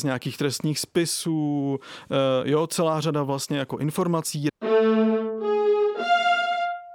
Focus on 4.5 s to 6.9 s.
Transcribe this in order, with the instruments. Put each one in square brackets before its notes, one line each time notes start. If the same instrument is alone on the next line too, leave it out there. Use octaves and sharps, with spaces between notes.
[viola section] A3
G#4
F5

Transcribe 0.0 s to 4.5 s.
nějakých trestních spisů, jo, celá řada vlastně jako informací,